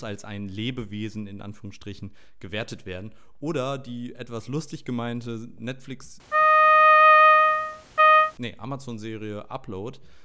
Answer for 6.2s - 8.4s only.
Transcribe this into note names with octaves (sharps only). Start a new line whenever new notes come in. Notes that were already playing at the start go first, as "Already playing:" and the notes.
D#5
D#5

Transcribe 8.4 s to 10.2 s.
nee, Amazon-Serie Upload,